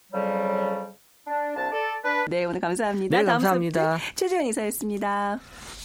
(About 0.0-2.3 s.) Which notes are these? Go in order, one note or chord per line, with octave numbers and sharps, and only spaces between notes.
F2 C#3 F#3 G3
D4
C2 D4 A5
A4 D5
D4 B4